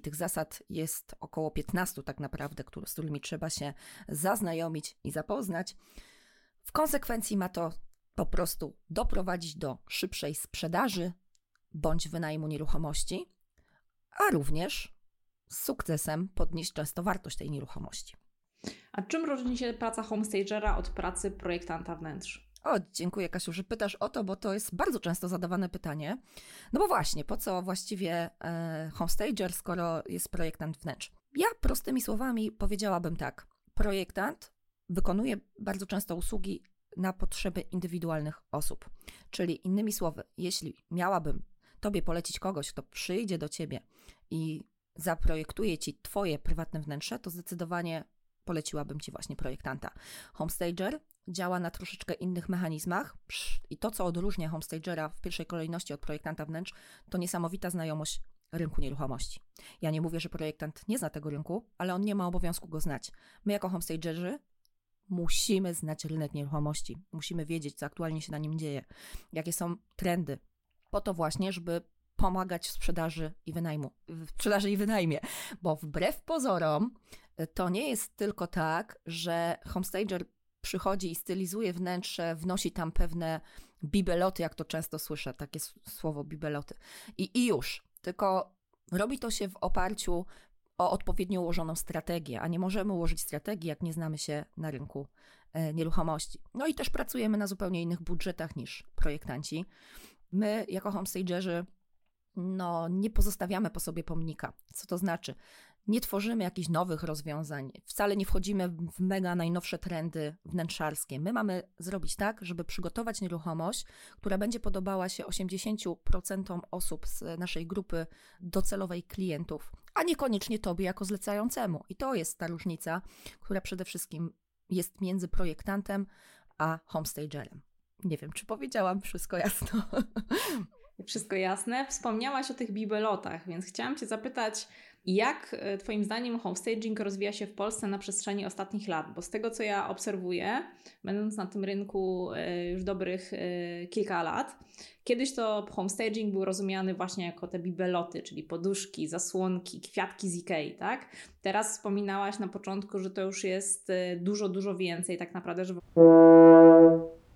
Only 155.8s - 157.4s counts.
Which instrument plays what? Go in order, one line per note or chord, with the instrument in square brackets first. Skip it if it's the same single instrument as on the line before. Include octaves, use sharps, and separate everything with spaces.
[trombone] E3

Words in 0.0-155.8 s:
Tych zasad jest około 15 tak naprawdę, z którymi trzeba się zaznajomić i zapoznać. W konsekwencji ma to po prostu doprowadzić do szybszej sprzedaży bądź wynajmu nieruchomości, a również z sukcesem podnieść często wartość tej nieruchomości. A czym różni się praca homestagera od pracy projektanta wnętrz? O, dziękuję Kasiu, że pytasz o to, bo to jest bardzo często zadawane pytanie. No bo właśnie, po co właściwie e, homestager, skoro jest projektant wnętrz? Ja prostymi słowami powiedziałabym tak. Projektant wykonuje bardzo często usługi na potrzeby indywidualnych osób. Czyli innymi słowy, jeśli miałabym Tobie polecić kogoś, kto przyjdzie do Ciebie i zaprojektuje Ci Twoje prywatne wnętrze, to zdecydowanie poleciłabym Ci właśnie projektanta. Homestager działa na troszeczkę innych mechanizmach i to, co odróżnia homestagera w pierwszej kolejności od projektanta wnętrz, to niesamowita znajomość rynku nieruchomości. Ja nie mówię, że projektant nie zna tego rynku, ale on nie ma obowiązku go znać. My jako homestagerzy musimy znać rynek nieruchomości. Musimy wiedzieć, co aktualnie się na nim dzieje, jakie są trendy. Po to właśnie, żeby pomagać w sprzedaży i wynajmu, w sprzedaży i wynajmie, bo wbrew pozorom to nie jest tylko tak, że homestager przychodzi i stylizuje wnętrze, wnosi tam pewne bibeloty, jak to często słyszę, takie słowo bibeloty. I, I już. Tylko robi to się w oparciu o odpowiednio ułożoną strategię, a nie możemy ułożyć strategii, jak nie znamy się na rynku e, nieruchomości. No i też pracujemy na zupełnie innych budżetach niż projektanci. My, jako homestagerzy, no, nie pozostawiamy po sobie pomnika. Co to znaczy? Nie tworzymy jakichś nowych rozwiązań, wcale nie wchodzimy w mega najnowsze trendy wnętrzarskie. My mamy zrobić tak, żeby przygotować nieruchomość, która będzie podobała się 80% osób z naszej grupy docelowej klientów, a niekoniecznie tobie jako zlecającemu. I to jest ta różnica, która przede wszystkim jest między projektantem a homestagerem. Nie wiem, czy powiedziałam wszystko jasno. Wszystko jasne. Wspomniałaś o tych bibelotach, więc chciałam Cię zapytać, jak e, Twoim zdaniem homestaging rozwija się w Polsce na przestrzeni ostatnich lat? Bo z tego, co ja obserwuję, będąc na tym rynku e, już dobrych e, kilka lat, kiedyś to homestaging był rozumiany właśnie jako te bibeloty, czyli poduszki, zasłonki, kwiatki z Ikei, tak? Teraz wspominałaś na początku, że to już jest dużo, dużo więcej tak naprawdę, że w